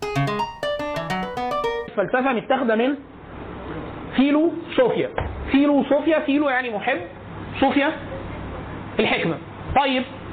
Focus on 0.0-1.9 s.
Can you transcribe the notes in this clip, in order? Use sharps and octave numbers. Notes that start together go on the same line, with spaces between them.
G#4
C#3
G#3
A#5
D5
D4
E3
F#3
B4
B3
D5
A#4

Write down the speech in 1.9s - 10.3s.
فلسفة متاخدة من فيلو صوفيا فيلو صوفيا فيلو يعني محب صوفيا؟ الحكمة. طيب